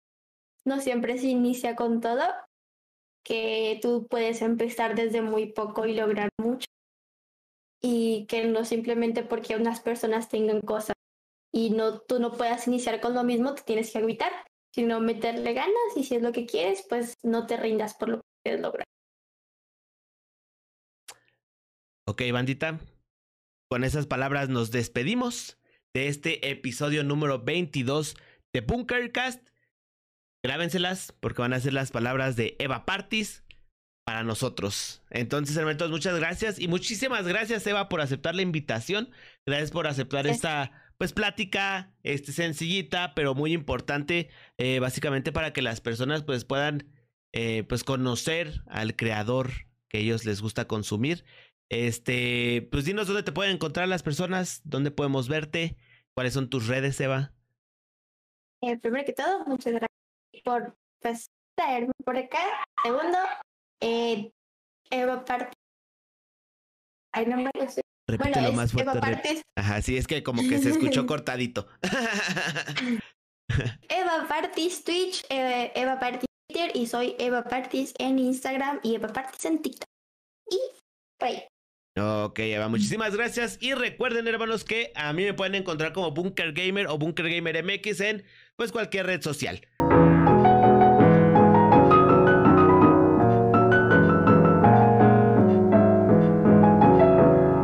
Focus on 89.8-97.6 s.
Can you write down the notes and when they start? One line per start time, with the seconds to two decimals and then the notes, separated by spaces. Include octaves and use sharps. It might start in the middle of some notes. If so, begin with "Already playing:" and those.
Already playing: E2 C#3 E3 A#5
89.91 E2 C#3 E3
90.26 B2 G#3 G#5
90.45 F#5
90.63 B2 G#3 F#5
90.81 F#5
90.99 G#2 E3 G#3
91.35 G#2 E3 G#3 G#5
91.54 A#5
91.72 E2 C#3 F#3 G#5
91.91 D#6
92.09 E2 C#3 F#3 E6
92.27 F#6
92.45 F#2 D#3 F#3 E6
92.57 D#6
92.69 B5
92.81 F#2 D#3 F#3 D#6
93.17 A#2 F#3
93.54 A#2 F#3 E6
93.72 F#6
93.90 F#2 E3 G#3 F#6
94.09 E6
94.27 F#2 E3 G#3 E6
94.45 E6
94.63 A#2 G#3 G#5
94.72 F#5
94.81 G#5
95.00 A#2 G#3 F#5
95.36 G#2 F#3
95.72 G#2 F#3 E5
96.09 G#2 E3 G#3
96.45 G#2 E3 G#3
96.63 G#5
96.81 E2 C#3 F#3 G#5
96.99 E5
97.18 E2 C#3 F#3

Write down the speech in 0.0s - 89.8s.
no siempre se inicia con todo, que tú puedes empezar desde muy poco y lograr mucho. Y que no simplemente porque unas personas tengan cosas y no, tú no puedas iniciar con lo mismo, te tienes que evitar, sino meterle ganas y si es lo que quieres, pues no te rindas por lo que quieres lograr. Ok, bandita. Con esas palabras nos despedimos de este episodio número 22 de Bunkercast. Grábenselas porque van a ser las palabras de Eva Partis para nosotros. Entonces, hermanos, muchas gracias y muchísimas gracias, Eva, por aceptar la invitación. Gracias por aceptar esta pues plática este, sencillita, pero muy importante, eh, básicamente para que las personas pues puedan eh, pues conocer al creador que ellos les gusta consumir. Este, pues dinos dónde te pueden encontrar las personas, dónde podemos verte, cuáles son tus redes, Eva. Eh, primero que todo, muchas gracias por pues, traerme por acá. Segundo, eh, Eva Parte. Ay, no me lo sé. Repítelo más fuerte. Eva Partis. Ajá, sí, es que como que se escuchó cortadito. Eva Partis Twitch, eh, Eva Partis Twitter y soy Eva Partis en Instagram y Eva Partis en TikTok. Y ahí. Ok, Eva, muchísimas gracias. Y recuerden, hermanos, que a mí me pueden encontrar como Bunker Gamer o Bunker Gamer MX en pues cualquier red social.